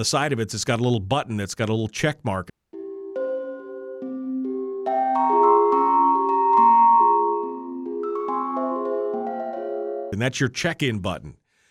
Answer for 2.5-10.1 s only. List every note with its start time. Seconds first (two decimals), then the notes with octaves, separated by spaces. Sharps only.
2.73 E4 G4
3.16 C#4 C5
3.59 G4
4.02 C4
4.45 G4
4.86 C4 E5 G5
5.15 A#5 C#6
5.30 F4 G#4
5.43 C6 E6
5.72 C#4 A#5 C#6
6.15 G4
6.29 A#5 C#6
6.53 C6
6.57 A#3 A#5 C#6
7.00 F4 G#4
7.43 C4
7.86 F4 G#4
8.03 E6
8.15 C#6
8.28 C4 G#5 C6
8.56 C5 E5
8.71 F4 G#4
8.85 C5 E5
9.14 A#3 G5
9.27 F5
9.40 E5
9.53 F4 G#4 C#5 F5